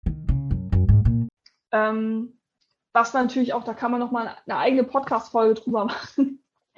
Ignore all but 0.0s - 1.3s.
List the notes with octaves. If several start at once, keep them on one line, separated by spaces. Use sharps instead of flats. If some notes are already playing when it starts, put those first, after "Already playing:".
D#3
C#3
F#2
F#2
G#2
A#2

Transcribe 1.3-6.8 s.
Ähm, was natürlich auch, da kann man noch mal eine eigene Podcast-Folge drüber machen.